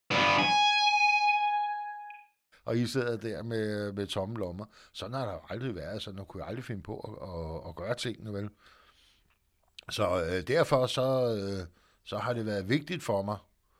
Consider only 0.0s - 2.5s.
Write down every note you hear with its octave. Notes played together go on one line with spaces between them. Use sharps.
G2 B3
G#5